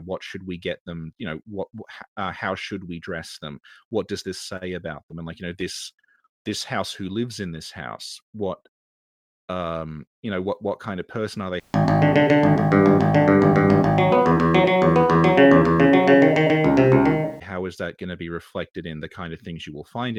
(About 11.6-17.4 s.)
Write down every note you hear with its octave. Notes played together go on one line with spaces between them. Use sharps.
G#1
G#1
D3
D3
D3
G#1
G#1
G2
G#1
G#1
D3
G2
G#1
G2
G#1
G#1
F#3
B3
E2
E2
F#3
F#3
E2
B3
E2
F#3
C#3
E2
E2
C#3
F#3
C#3
D#3
D#3
D#3
C#2
C3
C#2
D#3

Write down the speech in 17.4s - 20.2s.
How is that going to be reflected in the kind of things you will find